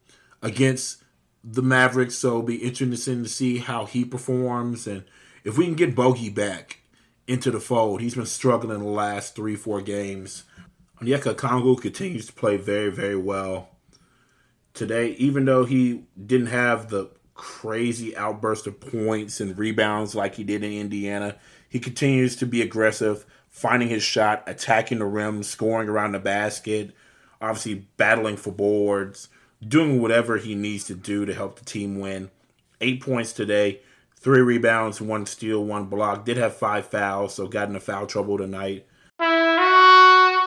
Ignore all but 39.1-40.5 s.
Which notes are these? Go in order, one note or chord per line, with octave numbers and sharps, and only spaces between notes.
E4
F#4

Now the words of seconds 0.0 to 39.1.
against the Mavericks, so it'll be interesting to see how he performs and if we can get Bogi back into the fold. He's been struggling the last three, four games. Onyeka Okongwu continues to play very, very well today, even though he didn't have the crazy outburst of points and rebounds like he did in Indiana. He continues to be aggressive, finding his shot, attacking the rim, scoring around the basket, obviously battling for boards, doing whatever he needs to do to help the team win. Eight points today, three rebounds, one steal, one block. Did have five fouls, so got into foul trouble tonight.